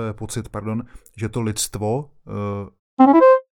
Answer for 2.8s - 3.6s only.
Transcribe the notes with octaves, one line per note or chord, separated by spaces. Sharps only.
C4
C#4
E4
C5